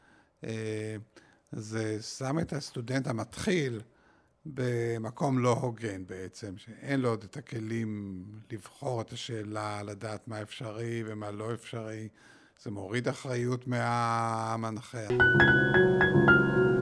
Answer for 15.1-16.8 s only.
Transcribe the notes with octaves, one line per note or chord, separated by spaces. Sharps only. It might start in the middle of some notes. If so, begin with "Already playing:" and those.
Already playing: B2
F#6
C#2
G#6
F#6
F#3 G#6
G#6
C#2
F6
B2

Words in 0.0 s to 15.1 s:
אה, זה שם את הסטודנט המתחיל במקום לא הוגן בעצם, שאין לו עוד את הכלים לבחור את השאלה, לדעת מה אפשרי ומה לא אפשרי. זה מוריד אחריות מהמנחה.